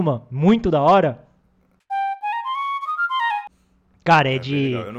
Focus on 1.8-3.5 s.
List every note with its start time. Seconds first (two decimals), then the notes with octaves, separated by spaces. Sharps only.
1.90 G5
2.22 G#5
2.32 A#5
2.44 C6
2.55 C#6
2.81 C#6
2.87 D#6
2.97 F6
3.09 C6
3.20 A#5
3.31 G#5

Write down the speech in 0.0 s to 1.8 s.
Human. muito da hora.